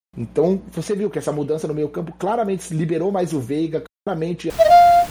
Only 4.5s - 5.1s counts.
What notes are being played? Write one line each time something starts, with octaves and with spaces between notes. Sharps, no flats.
E5
D#5
F5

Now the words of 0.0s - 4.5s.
Então, você viu que essa mudança no meio campo claramente liberou mais o Veiga, claramente